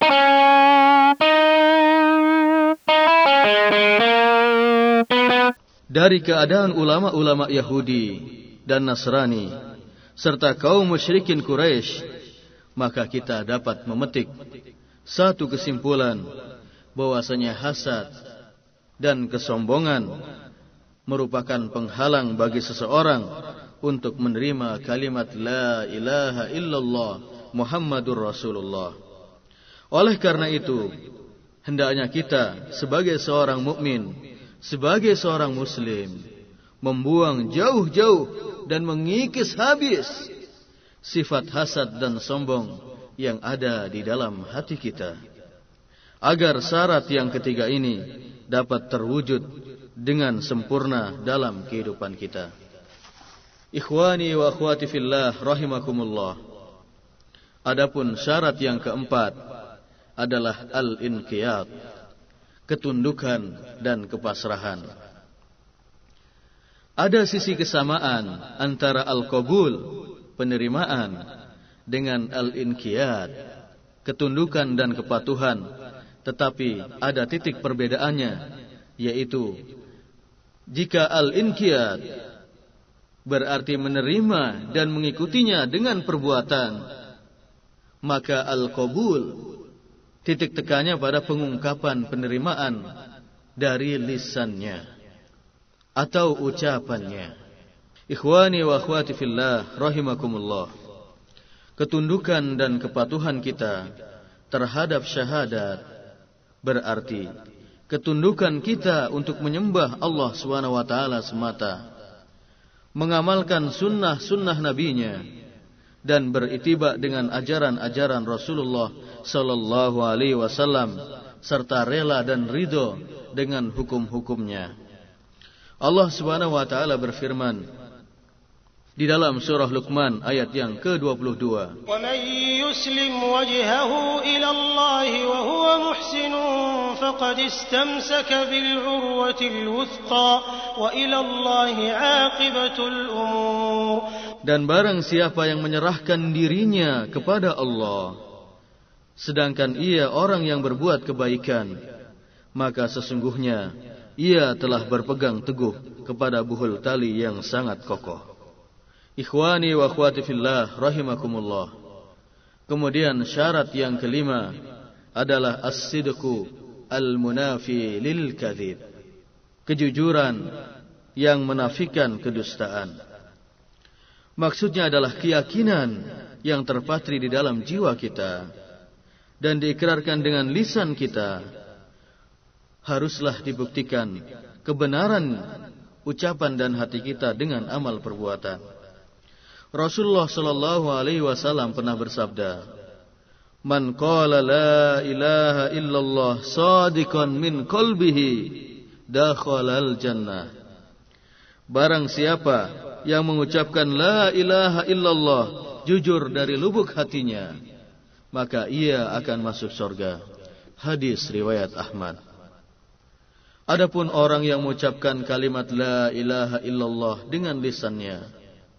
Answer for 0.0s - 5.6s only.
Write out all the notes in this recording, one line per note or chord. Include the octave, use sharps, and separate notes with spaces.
D#4
C#4
D#4
D#4
E4
C#4
G#3
G#3
A#3
B3
B3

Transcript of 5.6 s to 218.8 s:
dari keadaan ulama-ulama Yahudi dan Nasrani serta kaum musyrikin Quraisy maka kita dapat memetik satu kesimpulan bahwasanya hasad dan kesombongan merupakan penghalang bagi seseorang untuk menerima kalimat la ilaha illallah Muhammadur Rasulullah. Oleh karena itu, hendaknya kita sebagai seorang mukmin, sebagai seorang muslim membuang jauh-jauh dan mengikis habis sifat hasad dan sombong yang ada di dalam hati kita. Agar syarat yang ketiga ini dapat terwujud dengan sempurna dalam kehidupan kita. Ikhwani wa akhwati fillah rahimakumullah. Adapun syarat yang keempat adalah al-inqiyad, ketundukan dan kepasrahan. Ada sisi kesamaan antara al-qabul, penerimaan, dengan al-inqiyad, ketundukan dan kepatuhan, tetapi ada titik perbedaannya, yaitu jika al-inqiyad berarti menerima dan mengikutinya dengan perbuatan, maka al-qabul titik tekannya pada pengungkapan penerimaan dari lisannya atau ucapannya. Ikhwani wa akhwati fillah rahimakumullah. Ketundukan dan kepatuhan kita terhadap syahadat berarti ketundukan kita untuk menyembah Allah Subhanahu wa taala semata. Mengamalkan sunnah-sunnah nabinya dan beritibak dengan ajaran-ajaran Rasulullah sallallahu alaihi wasallam serta rela dan ridho dengan hukum-hukumnya. Allah Subhanahu wa taala berfirman di dalam surah Luqman ayat yang ke-22. "Wa man yuslim wajhahu ila Allah wa huwa muhsin faqad istamsaka bil 'urwatil wuthqa wa ila Allah 'aqibatul umur." Dan barang siapa yang menyerahkan dirinya kepada Allah sedangkan ia orang yang berbuat kebaikan maka sesungguhnya ia telah berpegang teguh kepada buhul tali yang sangat kokoh. Ikhwani wa akhwati fillah rahimakumullah. Kemudian syarat yang kelima adalah as-sidqu al-munafi lil kadhib. Kejujuran yang menafikan kedustaan. Maksudnya adalah keyakinan yang terpatri di dalam jiwa kita dan diikrarkan dengan lisan kita haruslah dibuktikan kebenaran ucapan dan hati kita dengan amal perbuatan. Rasulullah sallallahu alaihi wasallam pernah bersabda, "Man qala la ilaha illallah sadiqan min qalbihi dakhalal jannah." Barang siapa yang mengucapkan la ilaha illallah jujur dari lubuk hatinya, maka ia akan masuk surga. Hadis riwayat Ahmad. Adapun orang yang mengucapkan kalimat la ilaha illallah dengan lisannya